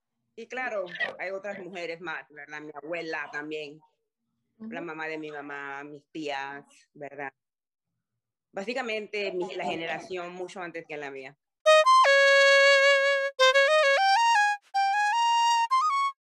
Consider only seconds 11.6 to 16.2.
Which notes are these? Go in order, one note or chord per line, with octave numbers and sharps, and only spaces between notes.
D#5
C6
C#5
C5
C#5
D#5
C#5
G5
A#5
G#5
G5
G#5
A#5
C6
D#6
C#6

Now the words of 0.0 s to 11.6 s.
Y claro, hay otras mujeres más, ¿verdad? Mi abuela también, Ujú. la mamá de mi mamá, mis tías, ¿verdad? Básicamente mi- la generación mucho antes que la mía.